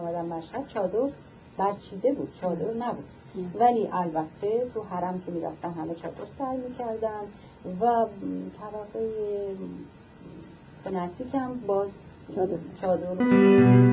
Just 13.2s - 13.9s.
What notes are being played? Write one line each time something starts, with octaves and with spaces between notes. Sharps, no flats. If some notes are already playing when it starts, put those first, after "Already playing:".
Already playing: B3
G3
B2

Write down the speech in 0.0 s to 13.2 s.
آمدم مشهد. چادر برچیده بود. چادر نبود. ولی البته تو حرم که می‌رفتن همه چادر سر می‌کردن و طبقه به نزدیکم باز چادر